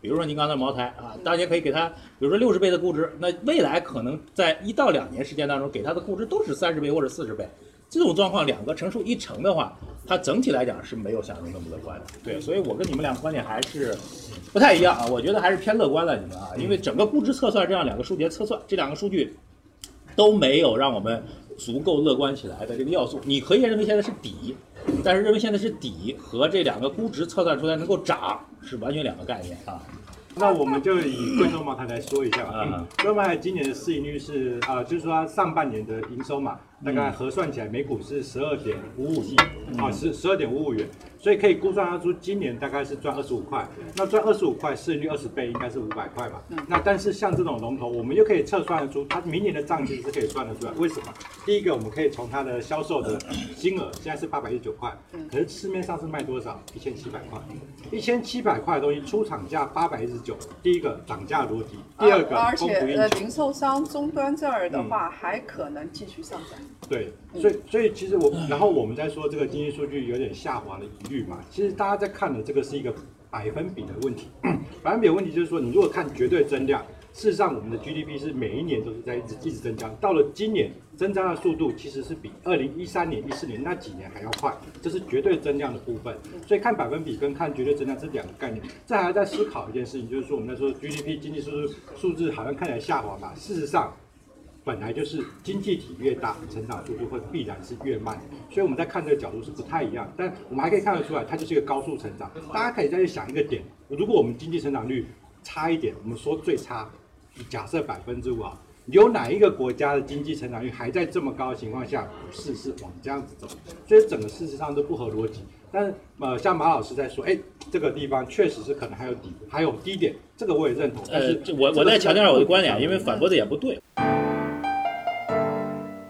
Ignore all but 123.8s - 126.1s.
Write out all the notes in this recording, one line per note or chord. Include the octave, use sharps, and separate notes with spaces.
E2 D3 F3 A3 G5
G5
F5
F5
G2 D3 G3 A#3 E5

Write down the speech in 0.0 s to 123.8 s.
比如说您刚才茅台啊，大家可以给它，比如说六十倍的估值，那未来可能在一到两年时间当中，给它的估值都是三十倍或者四十倍。这种状况，两个乘数一乘的话，它整体来讲是没有想象中那么乐观的。对，所以我跟你们俩观点还是不太一样啊。我觉得还是偏乐观了，你们啊，因为整个估值测算这样两个数据测算，这两个数据都没有让我们足够乐观起来的这个要素。你可以认为现在是底，但是认为现在是底和这两个估值测算出来能够涨是完全两个概念啊。那我们就以贵州茅台来说一下贵州茅台今年的市盈率是啊、就是说它上半年的营收嘛，大概核算起来每股是十二点五五亿啊，十十二点五五元，所以可以估算得出今年大概是赚二十五块。那赚二十五块，市盈率二十倍，应该是五百块吧？那但是像这种龙头，我们又可以测算得出它明年的账其实是可以算得出来。为什么？第一个，我们可以从它的销售的金额，现在是八百一十九块，可是市面上是卖多少？一千七百块，一千七百块的东西出厂价八百一十九，第一个涨价逻辑，第二个而。且呃零售商终端这儿的话，还可能继续上涨。对，所以所以其实我，然后我们在说这个经济数据有点下滑的疑虑嘛，其实大家在看的这个是一个百分比的问题，百分比的问题就是说，你如果看绝对增量，事实上我们的 GDP 是每一年都是在一直一直增加，到了今年增长的速度其实是比二零一三年、一四年那几年还要快，这是绝对增量的部分。所以看百分比跟看绝对增量这两个概念，这还要再思考一件事情，就是说我们在说 GDP 经济数字数字好像看起来下滑嘛，事实上。本来就是经济体越大，成长速度会必然是越慢，所以我们在看这个角度是不太一样。但我们还可以看得出来，它就是一个高速成长。大家可以再去想一个点，如果我们经济成长率差一点，我们说最差，假设百分之五啊，有哪一个国家的经济成长率还在这么高的情况下，股市是往这样子走？所以整个事实上都不合逻辑。但是呃，像马老师在说，哎，这个地方确实是可能还有底，还有低点，这个我也认同。但呃是，我我再强调一下我的观点，因为反反驳的也不对。